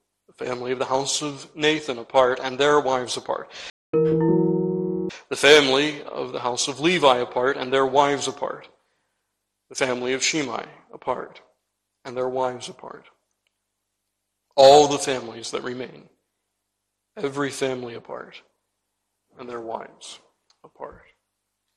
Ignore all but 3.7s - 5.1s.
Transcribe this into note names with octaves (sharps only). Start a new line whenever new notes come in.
E3 A#4
E3
E4
F#3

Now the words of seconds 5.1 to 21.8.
The family of the house of Levi apart and their wives apart. The family of Shimei apart and their wives apart. All the families that remain, every family apart and their wives apart.